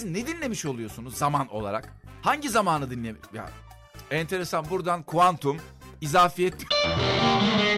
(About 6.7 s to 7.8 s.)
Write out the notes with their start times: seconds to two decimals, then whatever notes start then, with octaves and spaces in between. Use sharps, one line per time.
6.72 D5
6.84 E2
6.97 B1 G3
7.19 A#3 G4
7.41 G#3 A3
7.58 G#3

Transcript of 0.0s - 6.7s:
ne dinlemiş oluyorsunuz zaman olarak? Hangi zamanı dinle... Ya enteresan buradan kuantum, izafiyet